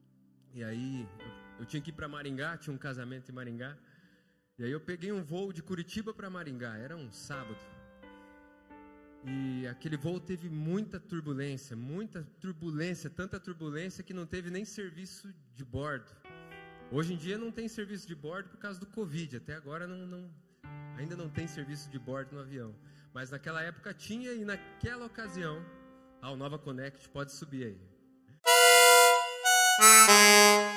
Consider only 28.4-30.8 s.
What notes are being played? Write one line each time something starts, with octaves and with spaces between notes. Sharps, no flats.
B4 F5
F#5
A3 E6
G#3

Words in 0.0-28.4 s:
e aí eu, eu tinha que ir para Maringá, tinha um casamento em Maringá. E aí eu peguei um voo de Curitiba para Maringá, era um sábado. E aquele voo teve muita turbulência, muita turbulência, tanta turbulência que não teve nem serviço de bordo. Hoje em dia não tem serviço de bordo por causa do Covid, até agora não, não, ainda não tem serviço de bordo no avião. Mas naquela época tinha e naquela ocasião, ah, o Nova Connect pode subir aí.